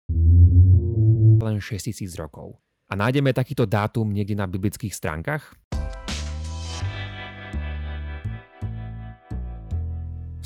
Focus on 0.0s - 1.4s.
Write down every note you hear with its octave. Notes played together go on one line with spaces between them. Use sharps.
E2
F2
F#2
F2
F#2
A#2
A2
A2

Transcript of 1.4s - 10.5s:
len 6000 rokov? A nájdeme takýto dátum niekde na biblických stránkach? V